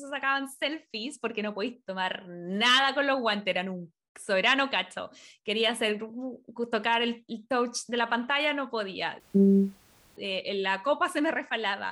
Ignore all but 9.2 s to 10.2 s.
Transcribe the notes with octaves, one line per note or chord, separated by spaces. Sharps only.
G3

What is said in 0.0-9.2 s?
se sacaban selfies porque no podéis tomar nada con los guantes, eran un soberano cacho. Quería hacer, tocar el, touch de la pantalla, no podía.